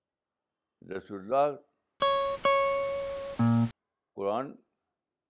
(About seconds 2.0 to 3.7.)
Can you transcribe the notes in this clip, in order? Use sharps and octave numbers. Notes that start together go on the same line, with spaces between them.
C#5
C#5
A#2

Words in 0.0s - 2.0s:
رسول اللہ